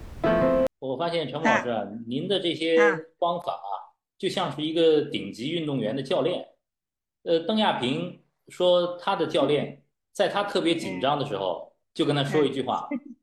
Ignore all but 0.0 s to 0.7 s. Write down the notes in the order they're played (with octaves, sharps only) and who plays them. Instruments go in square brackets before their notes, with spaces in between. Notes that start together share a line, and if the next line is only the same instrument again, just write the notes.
[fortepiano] F3 A3 E4 [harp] B3
[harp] C4